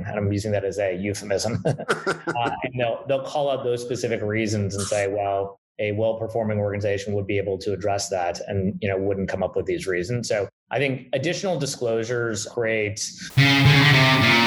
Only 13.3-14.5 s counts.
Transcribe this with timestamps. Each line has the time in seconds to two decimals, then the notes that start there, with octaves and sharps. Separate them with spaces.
13.38 C#3
13.66 D3
13.74 C#3
13.81 D3
13.93 C3
14.22 A#2